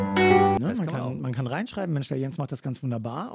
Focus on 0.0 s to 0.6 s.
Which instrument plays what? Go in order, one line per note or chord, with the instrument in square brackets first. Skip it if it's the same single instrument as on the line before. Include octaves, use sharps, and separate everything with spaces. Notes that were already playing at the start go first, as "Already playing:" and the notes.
Already playing: [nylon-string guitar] G2
[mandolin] F#4
[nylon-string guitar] G4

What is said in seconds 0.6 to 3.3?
Ne? Das Man kann man kann, man kann reinschreiben, Mensch, der Jens macht das ganz wunderbar